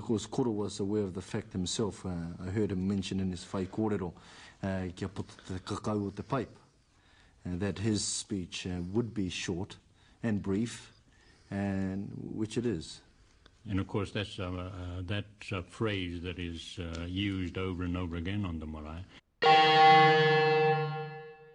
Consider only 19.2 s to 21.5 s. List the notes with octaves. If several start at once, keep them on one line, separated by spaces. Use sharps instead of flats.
A#4 G5